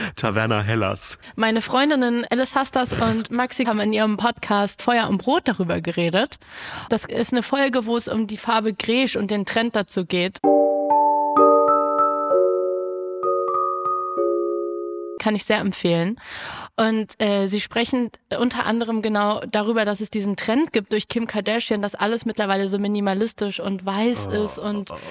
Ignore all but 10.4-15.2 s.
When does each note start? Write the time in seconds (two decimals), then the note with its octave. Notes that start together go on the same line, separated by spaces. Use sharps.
10.44 D4 G4 A#4 D5 G5
10.90 A5
11.36 D4 G4 A#4 D5 D#6
11.68 E6
11.99 E6
12.30 F#4 A#4 C#5
13.23 F#4 A#4 C#5 D#6
13.48 D6
13.54 D#6
13.85 D#6
14.17 F4 G#4 C#5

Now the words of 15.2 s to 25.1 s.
Kann ich sehr empfehlen. Und äh, sie sprechen unter anderem genau darüber, dass es diesen Trend gibt durch Kim Kardashian, dass alles mittlerweile so minimalistisch und weiß oh, ist und oh,